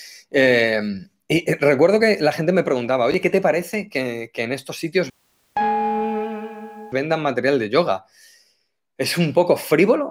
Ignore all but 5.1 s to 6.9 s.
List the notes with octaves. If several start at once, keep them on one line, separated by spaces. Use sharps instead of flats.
A3 G#5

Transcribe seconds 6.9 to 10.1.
vendan material de yoga? ¿Es un poco frívolo?